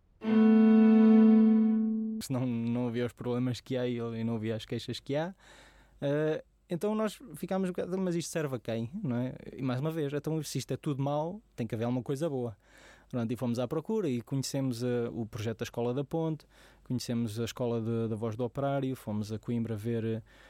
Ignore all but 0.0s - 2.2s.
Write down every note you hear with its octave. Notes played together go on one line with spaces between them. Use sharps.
A3 B3